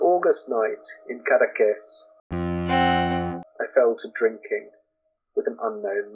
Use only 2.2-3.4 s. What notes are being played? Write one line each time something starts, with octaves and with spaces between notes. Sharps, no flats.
F2
C4 F#5